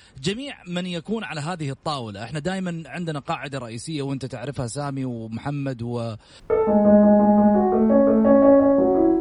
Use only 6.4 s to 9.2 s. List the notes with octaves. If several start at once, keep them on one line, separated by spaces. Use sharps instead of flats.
A4
G#3
G#3
G#3
G#3
G#3
F#4
A3
C#4
A3
C#4
C#4
C#4
F#3
E4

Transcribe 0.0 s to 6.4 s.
جميع من يكون على هذه الطاولة. إحنا دائما عندنا قاعدة رئيسية وأنت تعرفها سامي ومحمد و...